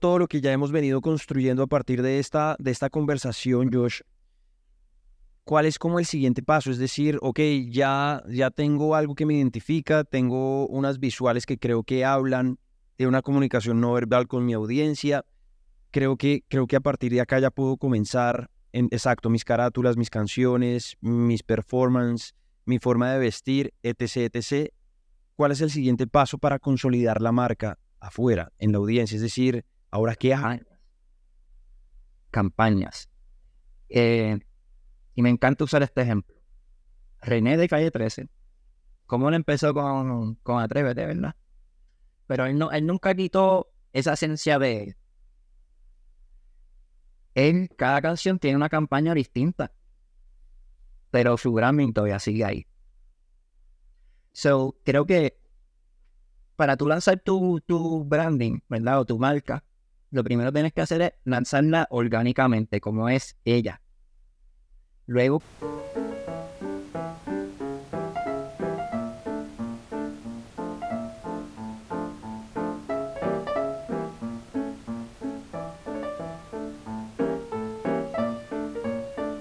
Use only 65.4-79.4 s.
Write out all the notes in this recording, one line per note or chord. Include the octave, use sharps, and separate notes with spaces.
D3 A#4
C#5
A3 C#4 A#4
C#5
E3 C#5
G3 D4
E3
G3 D4
C#3
E3 G3
F5
C#3 E5
E3 G3
F5
A#2 E5
A3 D4
A#2
A3 D4
A#2
F3 A3 D4
F5
A#2 E5
F3 A3 D4
A2
F3 A3 D4
A2
F3 A3 D4
C#3 E5
C#5
E3 G3 A#3 D5
D5
C#3 E5
E3 G3 A#3
A#2
A3 C#4
A#2
A3 C#4
E3 D5
A3 D4 D5
C#5
D5
E3
A3 D4
A2
E3 G3 A#3 C#4 A#4
A2 A4
E3 G3 A#3 C#4 C#5
E5
A#2 D5
A3 D4
A#4
A#2 C#5
A3 D4 D5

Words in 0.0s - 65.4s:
todo lo que ya hemos venido construyendo a partir de esta, de esta conversación, Josh, ¿cuál es como el siguiente paso? Es decir, ok, ya, ya tengo algo que me identifica, tengo unas visuales que creo que hablan de una comunicación no verbal con mi audiencia. Creo que, creo que a partir de acá ya puedo comenzar, en, exacto, mis carátulas, mis canciones, mis performances, mi forma de vestir, etc., etc. ¿cuál es el siguiente paso para consolidar la marca afuera, en la audiencia? Es decir, ¿ahora qué hay? Campañas. Eh, y me encanta usar este ejemplo. René de Calle 13, ¿cómo él empezó con, con Atrévete, verdad? Pero él, no, él nunca quitó esa esencia de cada canción tiene una campaña distinta, pero su gran todavía sigue ahí. So, creo que para tú lanzar tu, tu branding, ¿verdad? O tu marca, lo primero que tienes que hacer es lanzarla orgánicamente, como es ella. Luego